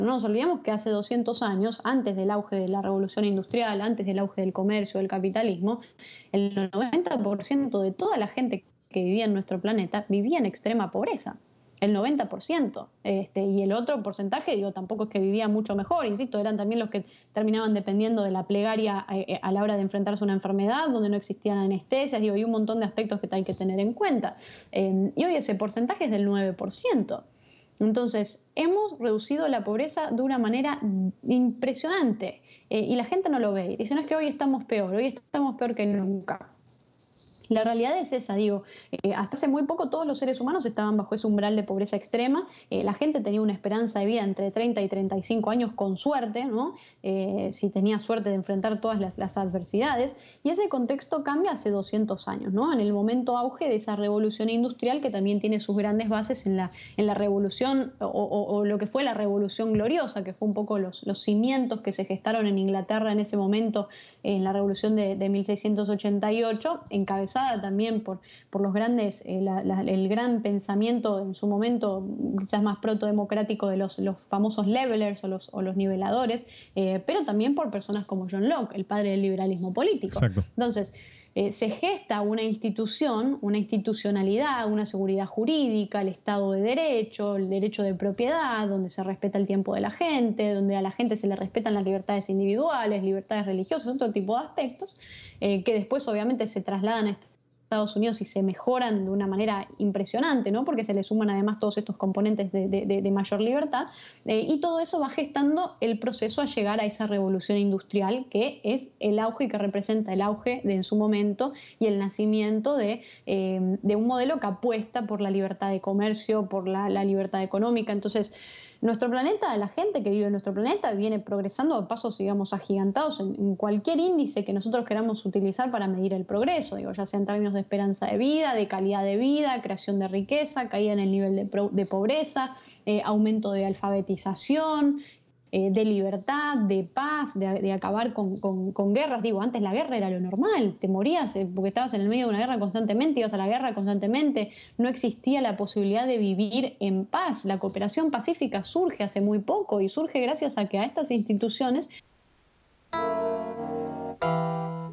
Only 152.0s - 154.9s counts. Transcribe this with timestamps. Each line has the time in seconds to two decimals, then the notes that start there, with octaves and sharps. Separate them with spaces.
152.93 F#2 A3 A#3 E4
153.53 F#2 D#3 A#3
154.22 E3 G4 F5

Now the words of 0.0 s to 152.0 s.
No nos olvidemos que hace 200 años, antes del auge de la revolución industrial, antes del auge del comercio, del capitalismo, el 90% de toda la gente que vivía en nuestro planeta vivía en extrema pobreza el 90%. Este, y el otro porcentaje, digo, tampoco es que vivía mucho mejor, insisto, eran también los que terminaban dependiendo de la plegaria a, eh, a la hora de enfrentarse a una enfermedad, donde no existían anestesias, digo, y un montón de aspectos que hay que tener en cuenta. Eh, y hoy ese porcentaje es del 9%. Entonces, hemos reducido la pobreza de una manera impresionante eh, y la gente no lo ve. Dice, no es que hoy estamos peor, hoy estamos peor que nunca. La realidad es esa, digo, eh, hasta hace muy poco todos los seres humanos estaban bajo ese umbral de pobreza extrema, eh, la gente tenía una esperanza de vida entre 30 y 35 años con suerte, ¿no? Eh, si tenía suerte de enfrentar todas las, adversidades, y ese contexto cambia hace 200 años, ¿no? En el momento auge de esa revolución industrial que también tiene sus grandes bases en la, en la revolución o, lo que fue la revolución gloriosa, que fue un poco los, los cimientos que se gestaron en Inglaterra en ese momento, en la revolución de, de 1688, encabezada también por, por los grandes, eh, el gran pensamiento en su momento quizás más proto-democrático de los, los famosos levelers o los, o los niveladores, eh, pero también por personas como John Locke, el padre del liberalismo político. Entonces, eh, se gesta una institución, una institucionalidad, una seguridad jurídica, el Estado de Derecho, el derecho de propiedad, donde se respeta el tiempo de la gente, donde a la gente se le respetan las libertades individuales, libertades religiosas, otro tipo de aspectos, que después obviamente se trasladan a Estados Unidos y se mejoran de una manera impresionante, ¿no? porque se le suman además todos estos componentes de, mayor libertad, eh, y todo eso va gestando el proceso a llegar a esa revolución industrial que es el auge y que representa el auge de en su momento y el nacimiento de, eh, un modelo que apuesta por la libertad de comercio, por la, la libertad económica. Entonces, nuestro planeta, la gente que vive en nuestro planeta, viene progresando a pasos, digamos, agigantados en, cualquier índice que nosotros queramos utilizar para medir el progreso, digo, ya sea en términos de esperanza de vida, de calidad de vida, creación de riqueza, caída en el nivel de, pobreza, eh, aumento de alfabetización, eh, de libertad, de paz, de, acabar con, guerras. Digo, antes la guerra era lo normal, te morías eh, porque estabas en el medio de una guerra constantemente, ibas a la guerra constantemente, no existía la posibilidad de vivir en paz. La cooperación pacífica surge hace muy poco y surge gracias a que a estas instituciones